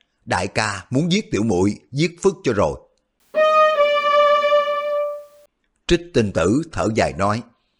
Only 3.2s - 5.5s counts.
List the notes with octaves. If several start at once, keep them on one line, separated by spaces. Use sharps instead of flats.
D#5
D5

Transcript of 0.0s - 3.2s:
Đại ca muốn giết tiểu muội giết phức cho rồi.